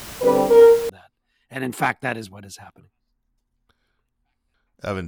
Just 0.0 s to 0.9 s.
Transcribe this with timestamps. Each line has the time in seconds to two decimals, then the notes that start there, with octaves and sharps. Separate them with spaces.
0.22 D3 G3 C4 B4
0.50 A#4